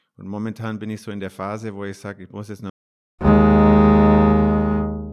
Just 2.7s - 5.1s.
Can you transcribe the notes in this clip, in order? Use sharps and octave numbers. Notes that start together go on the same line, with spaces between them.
D#2 G#3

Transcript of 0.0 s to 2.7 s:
Und momentan bin ich so in der Phase, wo ich sage, ich muss jetzt noch